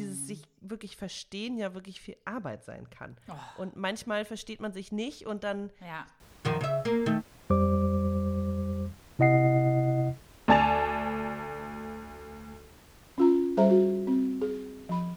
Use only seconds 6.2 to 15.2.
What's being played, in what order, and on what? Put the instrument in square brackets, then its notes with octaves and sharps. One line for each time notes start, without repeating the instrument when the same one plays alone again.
[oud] F#2 D#3 F3
C#3 E5
A#3
D#3 A3
[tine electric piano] F2 G3 C5 D6
C3 E4 D#5 F#5 C7
[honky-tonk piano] D2 D5 G#5 A5 A6 F7
[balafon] C#4 F4 A#5
G3 G#4 C5 E5 A#5
F#4
C4
G#4
F3 B5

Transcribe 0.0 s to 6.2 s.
dieses sich wirklich verstehen ja wirklich viel Arbeit sein kann. Oh. Und manchmal versteht man sich nicht und dann ja.